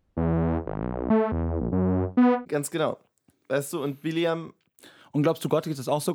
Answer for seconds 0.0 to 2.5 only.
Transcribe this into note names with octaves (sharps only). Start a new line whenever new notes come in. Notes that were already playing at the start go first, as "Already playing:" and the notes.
E2
G#1
B1
A3
E2
A#1
F#2
B3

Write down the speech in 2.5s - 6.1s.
ganz genau. Weißt du, und Biliam, Und glaubst du, Gott geht es auch so?